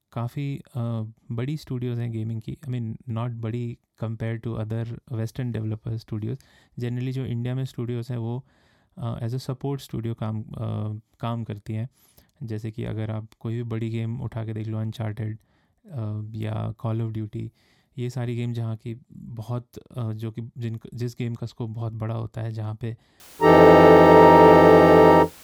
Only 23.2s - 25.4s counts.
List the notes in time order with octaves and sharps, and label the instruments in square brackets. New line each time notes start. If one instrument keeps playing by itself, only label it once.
[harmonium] F2 E3 D#4 G4 A4 A#5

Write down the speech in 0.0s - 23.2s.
काफ़ी बड़ी स्टूडियोज़ हैं गेमिंग की। आई मीन नॉट बड़ी compare to other western developer studios generally जो इंडिया में स्टूडियोज़ हैं वो एज अ सपोर्ट स्टूडियो काम uh, काम करती हैं। जैसे कि अगर आप कोई भी बड़ी गेम उठा के देख लो अनचार्टेड uh, या कॉल ऑफ़ ड्यूटी ये सारी गेम जहाँ की बहुत uh, जो कि जिन जिस गेम का स्कोप बहुत बड़ा होता है जहाँ पे